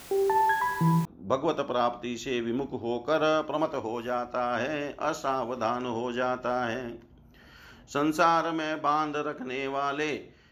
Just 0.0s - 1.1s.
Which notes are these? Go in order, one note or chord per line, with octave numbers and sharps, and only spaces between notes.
G4
A5
G#6
B5
E3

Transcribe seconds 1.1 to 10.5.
भगवत प्राप्ति से विमुख होकर प्रमत हो जाता है, असावधान हो जाता है। संसार में बाँध रखने वाले